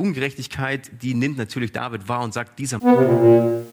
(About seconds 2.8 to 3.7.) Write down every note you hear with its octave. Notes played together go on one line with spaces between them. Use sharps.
B3
C3
A#2
A#2